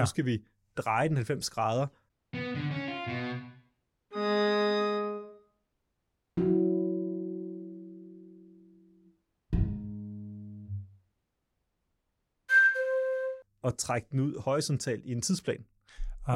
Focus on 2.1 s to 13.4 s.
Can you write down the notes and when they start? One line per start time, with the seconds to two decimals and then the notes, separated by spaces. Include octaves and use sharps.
2.35 B3
2.55 D3
2.71 C#4
2.88 F4
3.07 B2
4.13 G#3 D#6
6.37 F#3 E4
9.53 G#2
12.50 G6
12.75 C5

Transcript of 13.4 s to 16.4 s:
og trække den ud horisontalt i en tidsplan. Aha.